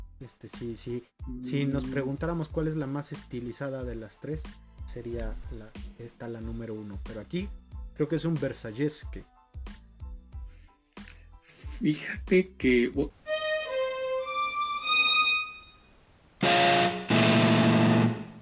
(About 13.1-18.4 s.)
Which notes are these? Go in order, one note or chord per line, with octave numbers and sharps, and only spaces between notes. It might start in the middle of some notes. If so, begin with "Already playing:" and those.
D#5
C5
D6
D#6
F#3 F4 G#4 C#5 F5
A#2 E3 G#3 A3